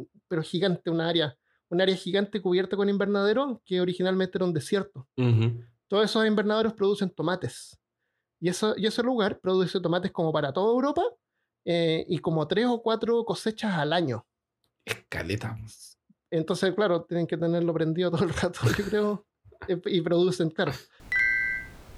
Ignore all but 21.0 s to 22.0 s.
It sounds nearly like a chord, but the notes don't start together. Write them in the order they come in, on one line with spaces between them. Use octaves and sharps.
B6 G6 C7